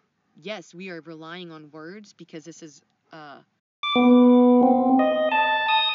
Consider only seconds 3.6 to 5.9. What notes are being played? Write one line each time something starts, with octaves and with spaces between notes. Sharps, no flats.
D6
B3
C4
D#5
A5
D#6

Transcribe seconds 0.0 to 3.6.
yes, we are relying on words because this is uh,